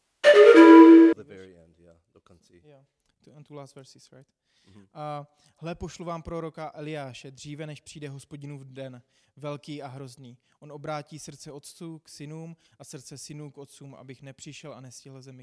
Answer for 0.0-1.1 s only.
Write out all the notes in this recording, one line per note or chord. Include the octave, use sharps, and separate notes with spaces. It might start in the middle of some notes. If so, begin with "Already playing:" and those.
D5
G#4
A#4
E4